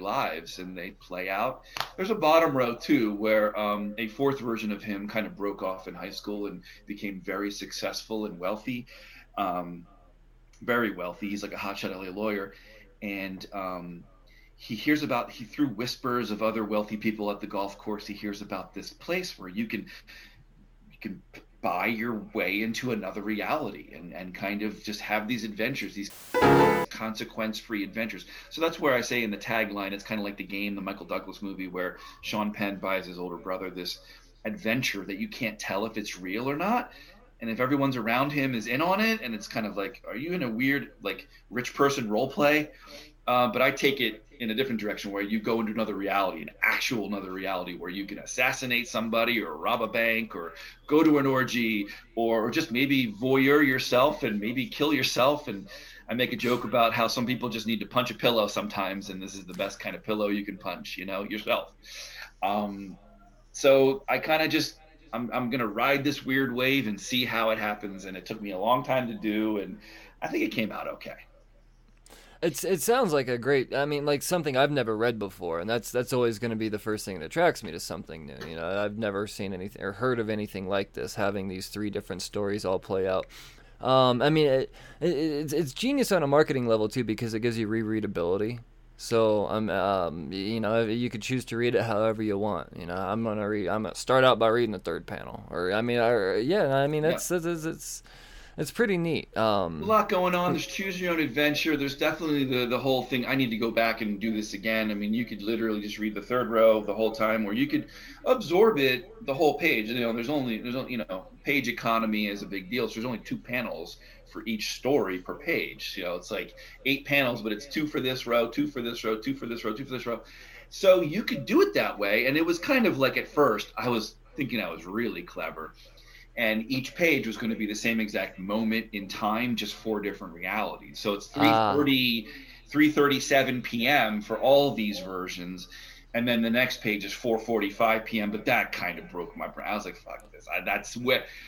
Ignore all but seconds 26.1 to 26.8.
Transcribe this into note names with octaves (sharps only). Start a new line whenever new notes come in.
B4
C#2 C#3 F3 G#4 A#4
A4 B4